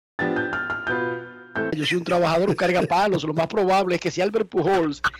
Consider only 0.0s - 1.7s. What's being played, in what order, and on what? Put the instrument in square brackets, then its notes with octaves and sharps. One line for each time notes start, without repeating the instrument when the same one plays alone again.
[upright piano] F3 B3 D4 G4 [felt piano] A6
[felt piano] G6
F6
F6
[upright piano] B2 B3 F4 B4 [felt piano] G6
[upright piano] E3 A3 C4 E4 A4 [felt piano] G6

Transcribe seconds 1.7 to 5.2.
yo soy un trabajador, un cargapalos. Lo más probable es que si Albert Pujols